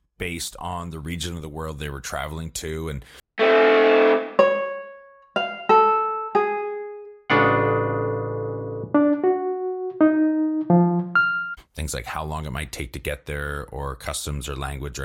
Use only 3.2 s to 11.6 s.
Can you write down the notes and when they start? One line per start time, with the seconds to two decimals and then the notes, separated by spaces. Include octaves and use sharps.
3.39 A3 C4
4.39 C#5
5.36 F5
5.69 A4
6.35 G#4
7.30 A1 C#3 G#3 D4 F4 F#5
8.94 D4
9.24 F#4
10.01 D#4
10.70 F3
11.15 F6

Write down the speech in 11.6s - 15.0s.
things like how long it might take to get there or customs or language or